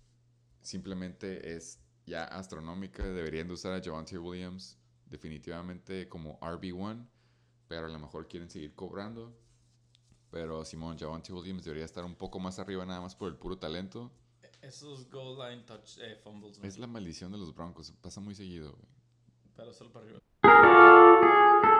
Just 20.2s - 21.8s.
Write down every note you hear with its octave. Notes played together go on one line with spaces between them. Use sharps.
G#4 A#4
F4 F#4 A4 D5 F5
G#4
A4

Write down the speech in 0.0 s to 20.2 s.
simplemente es ya astronómica. Deberían de usar a Javante Williams definitivamente como RB1, pero a lo mejor quieren seguir cobrando. Pero Simón, Javante Williams debería estar un poco más arriba nada más por el puro talento. Esos goal line touch eh, fumbles, Es la maldición de los Broncos, pasa muy seguido, güey. Pero solo para arriba.